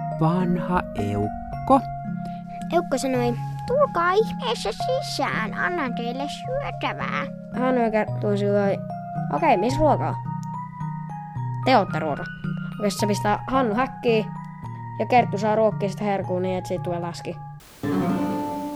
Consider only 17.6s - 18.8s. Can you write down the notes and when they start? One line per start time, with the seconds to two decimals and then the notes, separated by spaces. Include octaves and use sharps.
17.83 D3
17.92 F#3
18.01 F3
18.09 D4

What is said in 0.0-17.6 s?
vanha eukko. Eukko sanoi, tulkaa ihmeessä sisään, annan teille syötävää. Hän kertoo sillä okei, missä ruokaa? Te ootte ruoka. Okei, se pistää Hannu häkkiin ja Kerttu saa ruokkia sitä herkuun niin, että siitä tulee laski.